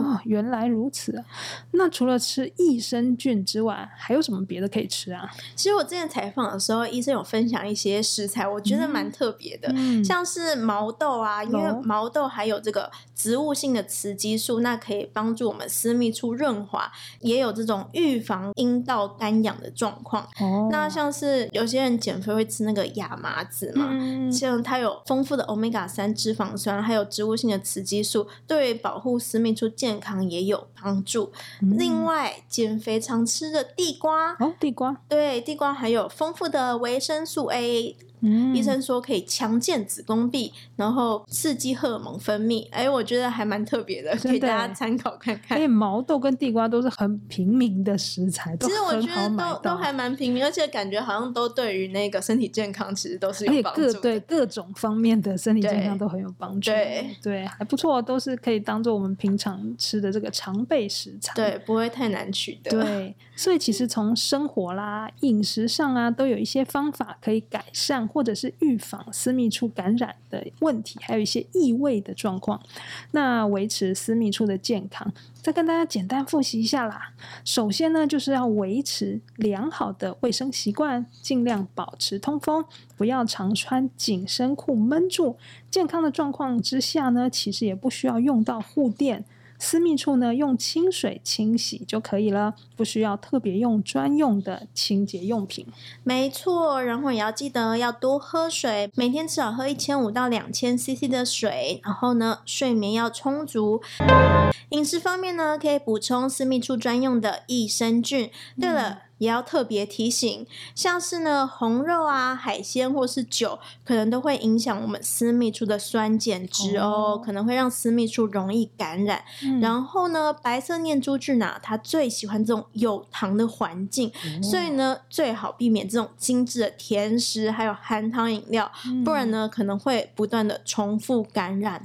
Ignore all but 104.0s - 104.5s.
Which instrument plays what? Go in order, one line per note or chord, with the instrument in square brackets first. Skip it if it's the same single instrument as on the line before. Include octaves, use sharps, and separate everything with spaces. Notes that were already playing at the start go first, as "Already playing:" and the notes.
Already playing: [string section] F2 C3 D#3 G#3 D4
[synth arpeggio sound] C5